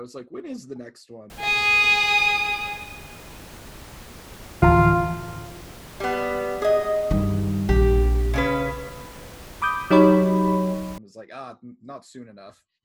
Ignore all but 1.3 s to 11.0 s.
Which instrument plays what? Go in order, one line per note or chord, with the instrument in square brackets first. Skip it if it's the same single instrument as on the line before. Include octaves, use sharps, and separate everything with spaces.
[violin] G#4 D#6
[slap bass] D1 E3 F3 [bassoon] F4
[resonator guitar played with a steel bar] G3 B3
G#4 D#5
[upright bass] G2 D#3
[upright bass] A#1 [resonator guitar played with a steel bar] G4
[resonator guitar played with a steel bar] C#3 C#4 B4
[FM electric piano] B5 D6 D#6 G6
F#3 D#4 G4 C#5 B5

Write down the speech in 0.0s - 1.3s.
I was like, when is the next one?